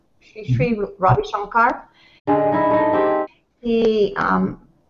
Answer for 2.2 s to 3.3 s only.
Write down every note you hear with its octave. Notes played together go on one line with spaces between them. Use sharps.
D3 G#3 G#4
D#4 E4
A3 D#4
C4 G4 G#4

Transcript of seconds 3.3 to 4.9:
He um,